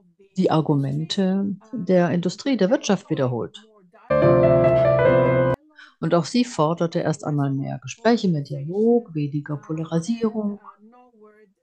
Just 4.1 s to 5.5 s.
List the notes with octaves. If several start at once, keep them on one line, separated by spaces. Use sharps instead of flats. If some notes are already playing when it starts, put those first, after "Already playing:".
Already playing: D2 C5 D5
C3 F3 C4 D5
E5
C2 E5
D5
B4
C3 F3 B3 C5
C5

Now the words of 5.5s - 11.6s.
Und auch sie forderte erst einmal mehr Gespräche, mehr Dialog, weniger Polarisierung.